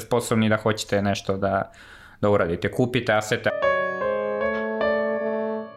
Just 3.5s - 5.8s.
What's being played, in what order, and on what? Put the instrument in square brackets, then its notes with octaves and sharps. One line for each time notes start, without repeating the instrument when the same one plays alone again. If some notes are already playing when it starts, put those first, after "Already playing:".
Already playing: [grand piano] D5 D#5
[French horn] F#3 [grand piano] C#5
[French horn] G#3 [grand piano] C5
[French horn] A3 [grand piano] C#5
[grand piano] D5
[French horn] A3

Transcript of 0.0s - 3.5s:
sposobni da hoćete nešto da, da uradite. Kupite asete